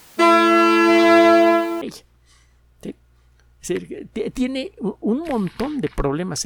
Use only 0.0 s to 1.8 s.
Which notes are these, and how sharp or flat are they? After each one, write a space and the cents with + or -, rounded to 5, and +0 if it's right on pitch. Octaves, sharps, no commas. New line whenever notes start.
A3 +0 E4 +40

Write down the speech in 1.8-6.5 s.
ella. tiene un montón de problemas